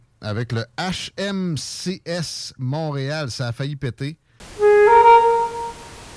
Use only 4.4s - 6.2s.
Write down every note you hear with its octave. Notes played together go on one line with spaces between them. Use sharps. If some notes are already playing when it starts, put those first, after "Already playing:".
G#4
A#4
A#4